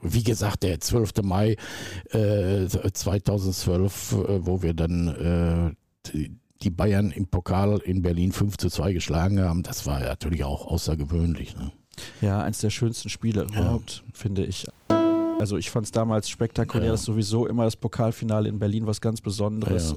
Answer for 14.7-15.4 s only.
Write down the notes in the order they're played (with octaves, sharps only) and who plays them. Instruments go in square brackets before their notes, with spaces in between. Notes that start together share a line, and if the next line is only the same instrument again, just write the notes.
[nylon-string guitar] E4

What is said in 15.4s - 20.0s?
Also ich fand es damals spektakulär, Ja. das ist sowieso immer das Pokalfinale in Berlin was ganz Besonderes Ja.